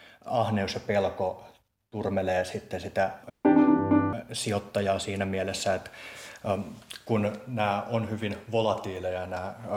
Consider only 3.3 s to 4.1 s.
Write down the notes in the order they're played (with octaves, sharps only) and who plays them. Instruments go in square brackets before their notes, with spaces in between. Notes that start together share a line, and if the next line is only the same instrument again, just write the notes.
[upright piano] E3 D4 G4
D4
E3
D4
G2
D4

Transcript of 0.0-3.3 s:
ahneus ja pelko turmelee sitten sitä